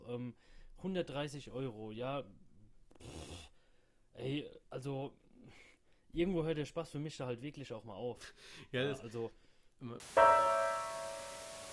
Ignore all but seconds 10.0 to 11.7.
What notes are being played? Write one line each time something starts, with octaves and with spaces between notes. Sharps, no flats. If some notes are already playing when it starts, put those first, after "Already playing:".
C#5 D5 E5 A#5 E6 G6